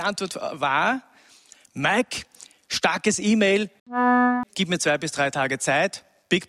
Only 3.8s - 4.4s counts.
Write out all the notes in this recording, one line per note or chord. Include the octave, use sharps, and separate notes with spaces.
B3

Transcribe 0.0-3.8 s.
Antwort war, Mike, starkes E-Mail,